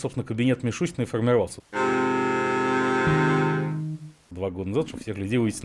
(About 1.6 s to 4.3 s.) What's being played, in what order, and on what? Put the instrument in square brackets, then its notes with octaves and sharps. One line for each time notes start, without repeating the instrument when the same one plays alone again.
[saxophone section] F2 G#2 C3
[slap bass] D#3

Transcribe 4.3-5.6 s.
два года назад, чтобы всех людей вывести